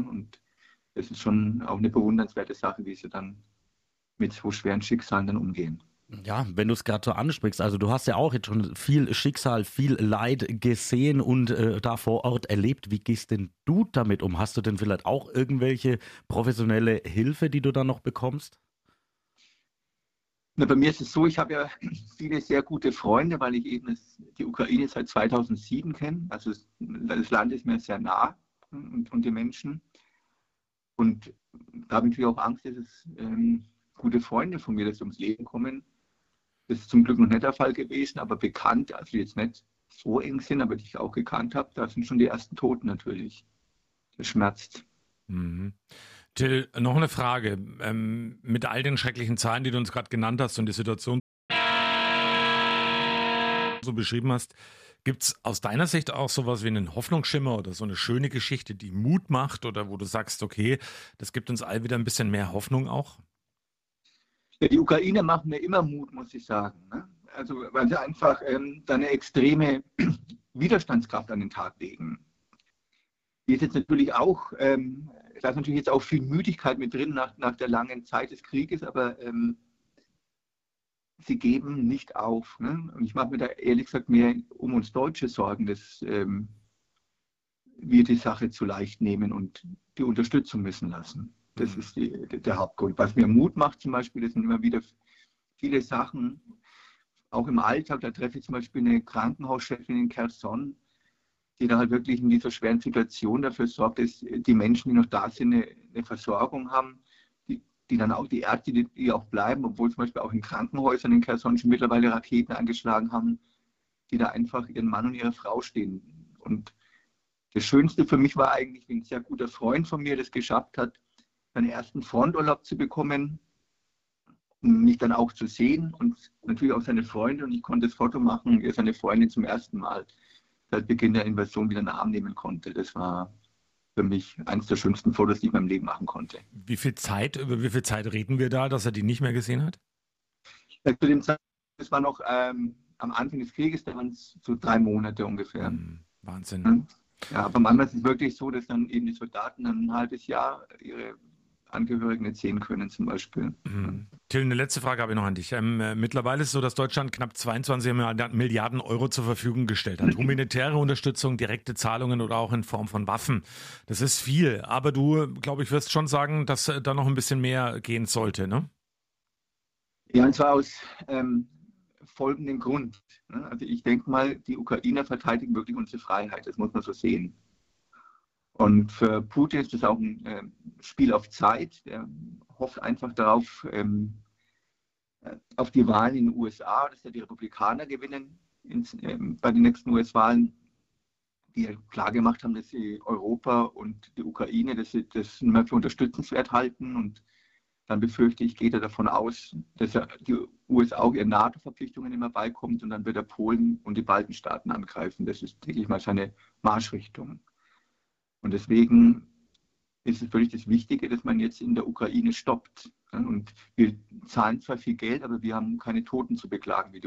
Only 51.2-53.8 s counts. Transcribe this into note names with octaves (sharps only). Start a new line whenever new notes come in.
A#3 E4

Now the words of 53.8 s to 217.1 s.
so beschrieben hast, gibt's aus deiner Sicht auch sowas wie einen Hoffnungsschimmer oder so eine schöne Geschichte, die Mut macht oder wo du sagst, okay, das gibt uns all wieder ein bisschen mehr Hoffnung auch? Die Ukraine macht mir immer Mut, muss ich sagen. Ne? Also, weil sie einfach ähm, da eine extreme Widerstandskraft an den Tag legen. Die ist jetzt natürlich auch, ähm, da ist natürlich jetzt auch viel Müdigkeit mit drin nach, nach der langen Zeit des Krieges, aber ähm, sie geben nicht auf. Ne? Und ich mache mir da ehrlich gesagt mehr um uns Deutsche Sorgen, dass ähm, wir die Sache zu leicht nehmen und die Unterstützung müssen lassen. Das ist die, der Hauptgrund. Was mir Mut macht zum Beispiel, das sind immer wieder viele Sachen, auch im Alltag. Da treffe ich zum Beispiel eine Krankenhauschefin in Kherson, die da halt wirklich in dieser schweren Situation dafür sorgt, dass die Menschen, die noch da sind, eine, eine Versorgung haben, die, die, dann auch die Ärzte, die, die, auch bleiben, obwohl zum Beispiel auch in Krankenhäusern in Kherson schon mittlerweile Raketen angeschlagen haben, die da einfach ihren Mann und ihre Frau stehen. Und das Schönste für mich war eigentlich, wie ein sehr guter Freund von mir das geschafft hat, seinen ersten Fronturlaub zu bekommen, um mich dann auch zu sehen und natürlich auch seine Freunde. Und ich konnte das Foto machen, wie er seine Freundin zum ersten Mal seit Beginn der Invasion wieder in den Arm nehmen konnte. Das war für mich eines der schönsten Fotos, die ich in meinem Leben machen konnte. Wie viel Zeit, über wie viel Zeit reden wir da, dass er die nicht mehr gesehen hat? Ja, zu dem Zeit, das war noch ähm, am Anfang des Krieges, da waren es so drei Monate ungefähr. Mhm. Wahnsinn. Ja, aber manchmal ist es wirklich so, dass dann eben die Soldaten dann ein halbes Jahr ihre Angehörigen sehen können zum Beispiel. Mhm. Till, eine letzte Frage habe ich noch an dich. Ähm, äh, mittlerweile ist es so, dass Deutschland knapp 22 Milliarden Euro zur Verfügung gestellt hat. Humanitäre Unterstützung, direkte Zahlungen oder auch in Form von Waffen. Das ist viel, aber du, glaube ich, wirst schon sagen, dass äh, da noch ein bisschen mehr gehen sollte, ne? Ja, und zwar aus ähm, folgendem Grund. Ne? Also ich denke mal, die Ukrainer verteidigen wirklich unsere Freiheit. Das muss man so sehen. Und für Putin ist das auch ein äh, Spiel auf Zeit. Er hofft einfach darauf, ähm, äh, auf die Wahlen in den USA, dass ja die Republikaner gewinnen ähm, bei den nächsten US-Wahlen, die klar gemacht haben, dass sie Europa und die Ukraine, dass sie das mehr für unterstützenswert halten. Und dann befürchte ich, geht er davon aus, dass er die USA auch ihren NATO-Verpflichtungen immer beikommt und dann wird er Polen und die Baltenstaaten angreifen. Das ist, denke ich mal, seine Marschrichtung. Und deswegen ist es wirklich das Wichtige, dass man jetzt in der Ukraine stoppt. Und wir zahlen zwar viel Geld, aber wir haben keine Toten zu beklagen wie die